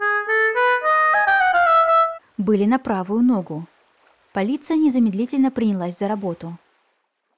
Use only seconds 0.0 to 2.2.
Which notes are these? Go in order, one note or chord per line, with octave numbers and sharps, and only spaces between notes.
G#4
A4
B4
D#5
G#5
G5
F#5
F5
E5
E5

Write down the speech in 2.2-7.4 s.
были на правую ногу. Полиция незамедлительно принялась за работу.